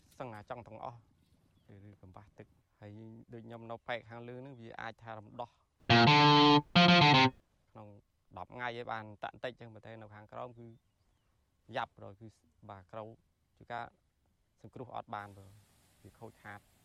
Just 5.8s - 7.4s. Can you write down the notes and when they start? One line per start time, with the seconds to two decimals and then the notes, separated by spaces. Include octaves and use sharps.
5.90 A#2
6.07 D3
6.76 F3
6.88 F3
7.01 D3
7.14 C3